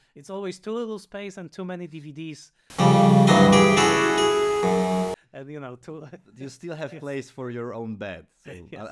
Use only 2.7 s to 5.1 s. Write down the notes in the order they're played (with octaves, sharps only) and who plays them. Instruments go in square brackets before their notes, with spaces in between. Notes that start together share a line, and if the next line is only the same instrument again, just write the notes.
[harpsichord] F2 C#3 G3
D2 G2 E3 F#3 D#5 C6
G4 G#4 G5
C#4 E4 F#4 G#4 A4
G#4
F#2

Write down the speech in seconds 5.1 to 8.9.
and you know, too. You still have place for your own bed, so Yes.